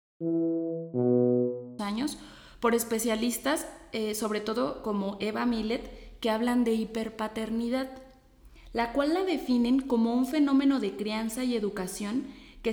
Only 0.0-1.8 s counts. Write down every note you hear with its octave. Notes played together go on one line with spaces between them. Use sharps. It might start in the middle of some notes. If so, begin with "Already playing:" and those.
E3
B2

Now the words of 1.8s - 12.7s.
años por especialistas, eh, sobre todo como Eva Millet, que hablan de hiperpaternidad, la cual la definen como un fenómeno de crianza y educación que